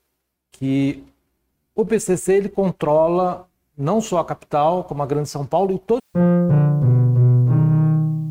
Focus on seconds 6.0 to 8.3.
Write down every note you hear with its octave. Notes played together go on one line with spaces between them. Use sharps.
F3
D3
B2
B2
D#3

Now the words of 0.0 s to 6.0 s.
que o PCC ele controla não só a capital, como a Grande São Paulo e todo